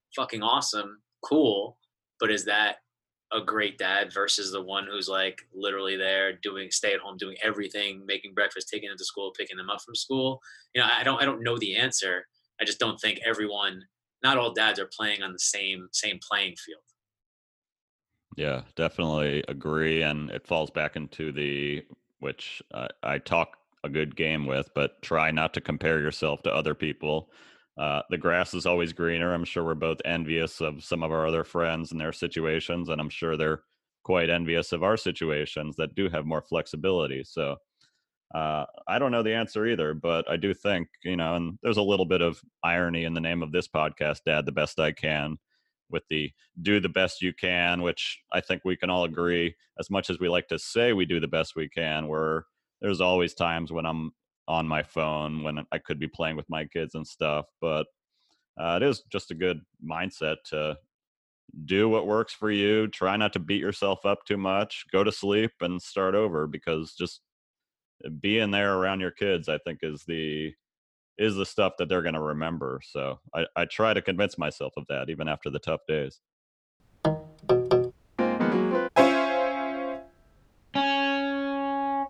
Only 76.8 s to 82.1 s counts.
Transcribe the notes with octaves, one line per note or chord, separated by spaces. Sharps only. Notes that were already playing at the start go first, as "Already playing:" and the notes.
D#3
B2
B2
G#2 A#3 C4 F4
D#3 F3 G#3 A#3 B3
F#3 G#3 A#3
C4 F4 B4
C#4 F4 C5 E5 G#5
C#4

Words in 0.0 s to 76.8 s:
fucking awesome cool. But is that a great dad versus the one who's like literally there doing stay at home doing everything making breakfast taking them to school picking them up from school? You know i don't i don't know the answer. I just don't think everyone not all dads are playing on the same same playing field. Yeah definitely agree. And it falls back into the which uh, i talk a good game with, but try not to compare yourself to other people. Uh, the grass is always greener. I'm sure we're both envious of some of our other friends and their situations, and I'm sure they're quite envious of our situations that do have more flexibility. So uh, I don't know the answer either, but I do think, you know, and there's a little bit of irony in the name of this podcast, Dad, the best I can, with the do the best you can, which I think we can all agree, as much as we like to say we do the best we can, where there's always times when I'm on my phone when I could be playing with my kids and stuff. But uh, it is just a good mindset to do what works for you. Try not to beat yourself up too much. Go to sleep and start over because just being there around your kids, I think, is the is the stuff that they're going to remember. So I, I try to convince myself of that even after the tough days.